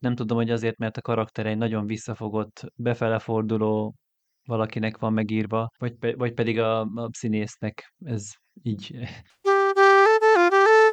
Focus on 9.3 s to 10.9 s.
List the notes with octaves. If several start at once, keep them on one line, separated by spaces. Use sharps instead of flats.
G4
G4
A4
A4
F4
G4
A4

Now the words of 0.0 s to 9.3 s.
Nem tudom, hogy azért, mert a karakter egy nagyon visszafogott, befeleforduló valakinek van megírva, vagy, pe, vagy pedig a, a színésznek ez így